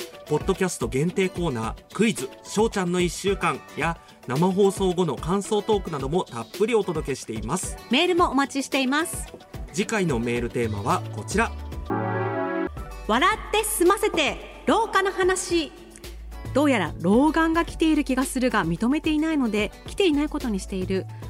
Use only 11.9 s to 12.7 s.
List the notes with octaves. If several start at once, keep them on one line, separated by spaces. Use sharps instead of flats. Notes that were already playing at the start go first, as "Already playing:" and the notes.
Already playing: A2 F#3 C#4 G4
F#3 C#4 E4